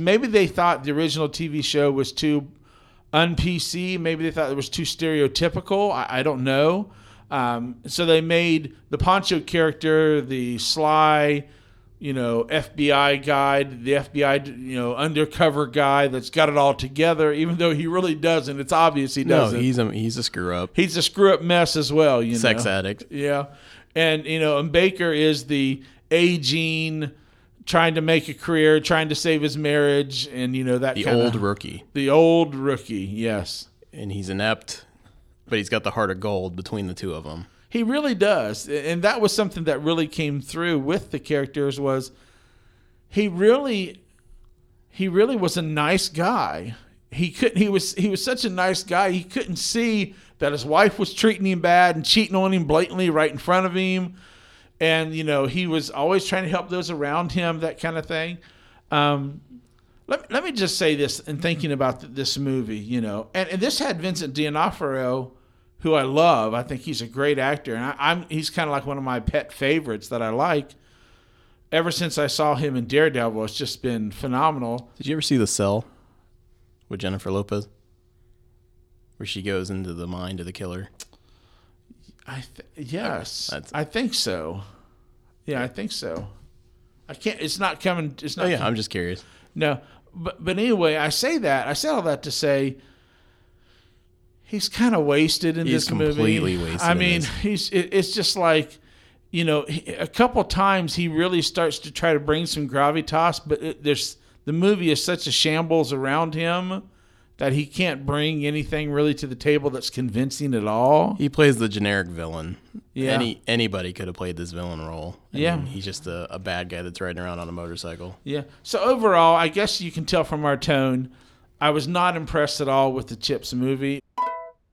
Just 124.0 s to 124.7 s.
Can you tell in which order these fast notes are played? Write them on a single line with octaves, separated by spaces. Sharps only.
B5 E5 B4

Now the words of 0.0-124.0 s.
Maybe they thought the original TV show was too un PC. Maybe they thought it was too stereotypical. I, I don't know. Um, so they made the Poncho character the sly, you know, FBI guy, the FBI, you know, undercover guy that's got it all together, even though he really doesn't. It's obvious he doesn't. No, he's a he's a screw up. he's a screw up mess as well. You Sex know? addict. Yeah, and you know, and Baker is the aging, trying to make a career, trying to save his marriage, and you know that The kinda- old rookie. the old rookie. Yes, And he's inept, but he's got the heart of gold between the two of them. He really does, and that was something that really came through with the characters. Was he really? He really was a nice guy. He couldn't. He was. He was such a nice guy. He couldn't see that his wife was treating him bad and cheating on him blatantly right in front of him. and you know he was always trying to help those around him, that kind of thing. Um, let, let me just say this in thinking about th- this movie, you know, and, and this had Vincent D'Onofrio, who I love. I think he's a great actor, and I, I'm he's kind of like one of my pet favorites that I like. Ever since I saw him in Daredevil, it's just been phenomenal. Did you ever see The Cell with Jennifer Lopez? Where she goes into the mind of the killer. I th- yes, That's- I think so. Yeah, I think so. I can't. It's not coming. It's not. Oh yeah, I'm just curious. No, but but anyway, I say that. I say all that to say he's kind of wasted in He's this movie. completely wasted I mean, he's. It, it's just like, you know, he- a couple times he really starts to try to bring some gravitas, but it, there's the movie is such a shambles around him that he can't bring anything really to the table that's convincing at all. He plays the generic villain. Yeah. Any anybody could have played this villain role. I Yeah. mean, he's just a, a bad guy that's riding around on a motorcycle. Yeah. So overall, I guess you can tell from our tone, I was not impressed at all with the Chips movie.